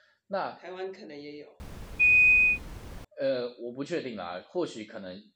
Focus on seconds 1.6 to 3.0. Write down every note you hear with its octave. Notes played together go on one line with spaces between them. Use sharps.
D#7